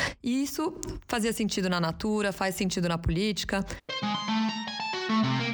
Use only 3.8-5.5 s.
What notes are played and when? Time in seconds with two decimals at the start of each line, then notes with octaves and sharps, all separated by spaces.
3.89 C5
4.03 G#3
4.14 C6
4.28 A3
4.49 A#5
4.68 G#5
4.80 A5
4.93 F#4
5.09 A3
5.24 C3
5.40 A#3